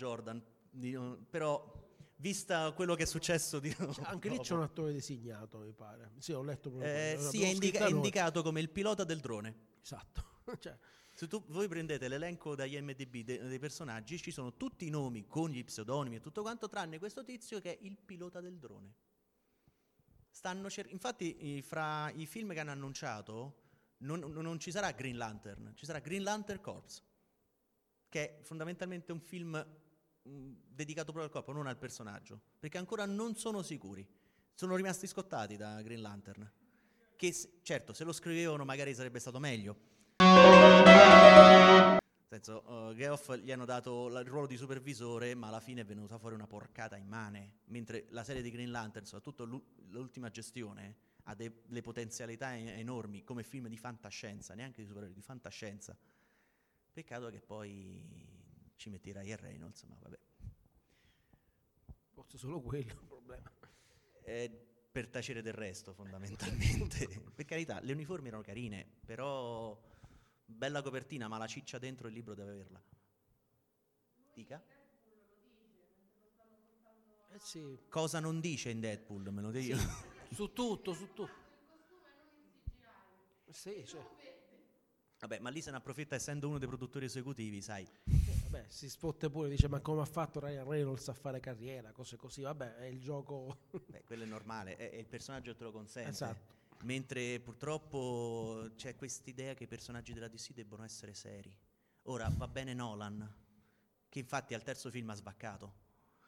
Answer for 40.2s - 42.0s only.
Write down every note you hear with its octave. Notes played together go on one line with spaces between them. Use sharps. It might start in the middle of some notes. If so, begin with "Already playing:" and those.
Already playing: F#3
C5
C#5
C5
D#5
F#3 E5
G3 D#5
F#3
E5
D#5
D#5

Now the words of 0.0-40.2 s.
Jordan, di, però vista quello che è successo di cioè, anche lì c'è un attore designato mi pare. Sì ho letto proprio eh, sì è, indica- è, indicato come il pilota del drone. Esatto. Cioè. se tu, voi prendete l'elenco dagli MDB de- dei personaggi ci sono tutti i nomi con gli pseudonimi e tutto quanto tranne questo tizio che è il pilota del drone. Cer- infatti fra i film che hanno annunciato non, non ci sarà Green Lantern ci sarà Green Lantern Corps che è fondamentalmente un film dedicato proprio al corpo, non al personaggio, perché ancora non sono sicuri. Sono rimasti scottati da Green Lantern. Che certo, se lo scrivevano magari sarebbe stato meglio.